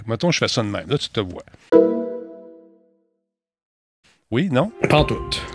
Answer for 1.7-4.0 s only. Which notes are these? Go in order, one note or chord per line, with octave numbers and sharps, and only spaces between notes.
G3 A#3 E4 B4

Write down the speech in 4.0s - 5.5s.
Oui, non? Pas en tout.